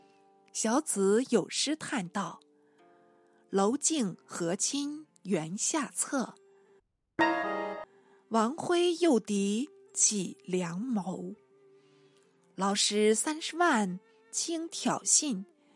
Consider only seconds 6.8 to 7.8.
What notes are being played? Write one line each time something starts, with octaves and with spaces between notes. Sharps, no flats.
E4 C#5 D#5 F5 A#5
G3 G#4 D#5